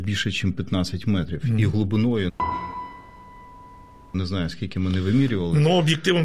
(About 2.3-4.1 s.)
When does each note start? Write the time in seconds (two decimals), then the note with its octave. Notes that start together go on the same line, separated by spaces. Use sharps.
2.40 B5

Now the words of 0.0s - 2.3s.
більше, ніж 15 метрів. Mm. І глибиною